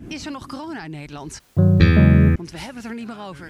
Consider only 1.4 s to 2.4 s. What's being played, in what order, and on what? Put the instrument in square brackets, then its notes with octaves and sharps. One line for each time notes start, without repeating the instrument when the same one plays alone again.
[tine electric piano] G2 D#3 F#3
[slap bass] E2
[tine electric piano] C#3 F#3 G#3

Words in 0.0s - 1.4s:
Is er nog corona in Nederland?